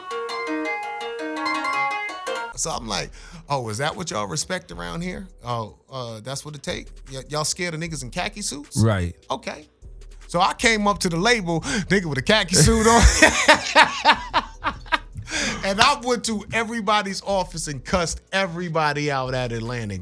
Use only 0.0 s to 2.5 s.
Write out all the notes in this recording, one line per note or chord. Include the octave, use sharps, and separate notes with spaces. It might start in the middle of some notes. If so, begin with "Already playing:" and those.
Already playing: F#4
A#3
A#3 C6
D#4
G#4
A#3
A#3
D#4
C#4
C6
C#4 A#5
C6
G#4
G#4
F#4 F#5
A#3 C5
A#4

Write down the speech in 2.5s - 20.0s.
So I'm like, oh, is that what y'all respect around here? Oh, uh, that's what it take. Y- y'all scared of niggas in khaki suits? right. Okay. So I came up to the label, nigga with a khaki suit on. and I went to everybody's office and cussed everybody out at Atlantic.